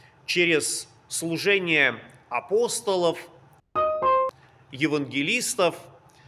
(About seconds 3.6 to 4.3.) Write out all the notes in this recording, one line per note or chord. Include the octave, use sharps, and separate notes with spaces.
D#5 D#6
C5 C6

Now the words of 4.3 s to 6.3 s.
евангелистов,